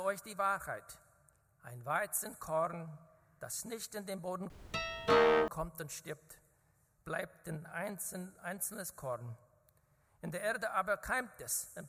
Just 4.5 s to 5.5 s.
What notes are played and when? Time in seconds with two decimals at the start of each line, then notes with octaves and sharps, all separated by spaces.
4.74 E5 A#5
5.08 D#2 A3 D#4 E4 A#4